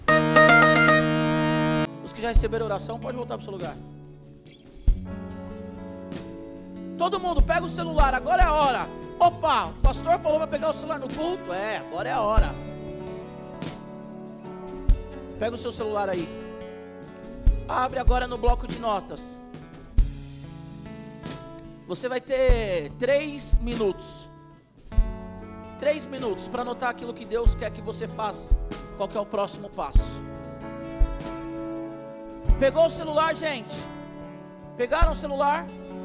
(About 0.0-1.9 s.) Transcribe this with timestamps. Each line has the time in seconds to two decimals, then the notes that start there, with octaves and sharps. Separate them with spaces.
0.08 D#3 A#3 D#4 D#5
0.36 D#5
0.49 F5
0.62 D#5
0.76 F5
0.88 D#5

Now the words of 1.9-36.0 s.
Os que já receberam oração, pode voltar para o seu lugar. Todo mundo, pega o celular, agora é a hora. Opa, o pastor falou para pegar o celular no culto? É, agora é a hora. Pega o seu celular aí. Abre agora no bloco de notas. Você vai ter três minutos. Três minutos para anotar aquilo que Deus quer que você faça. Qual é o próximo passo? Pegou o celular, gente? Pegaram o celular?